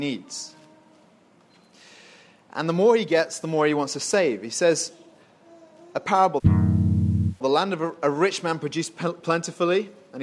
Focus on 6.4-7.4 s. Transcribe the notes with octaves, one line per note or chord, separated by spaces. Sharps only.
F#2 A2 D#3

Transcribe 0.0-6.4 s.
needs. And the more he gets, the more he wants to save. He says, a parable